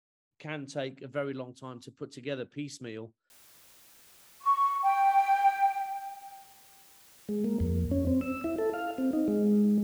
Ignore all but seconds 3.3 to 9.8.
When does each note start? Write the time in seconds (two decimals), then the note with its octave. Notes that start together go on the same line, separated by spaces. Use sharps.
4.42 C#6
4.83 G5
7.29 G#3
7.44 A#3
7.60 F2
7.91 C#4
8.07 C4
8.21 E6
8.44 E4
8.58 A4
8.74 F5
8.98 C4
9.13 D#4
9.28 G#3